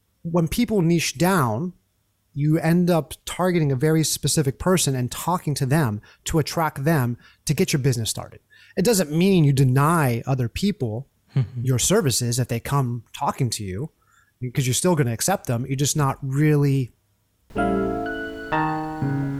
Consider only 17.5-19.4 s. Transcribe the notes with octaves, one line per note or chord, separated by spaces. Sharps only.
A#1 G3 A3 C#4 E4 F5
F#6
D#3 A5 A#5
C#3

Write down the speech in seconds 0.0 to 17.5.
when people niche down, you end up targeting a very specific person and talking to them to attract them to get your business started. It doesn't mean you deny other people mm-hmm. your services if they come talking to you because you're still going to accept them. You're just not really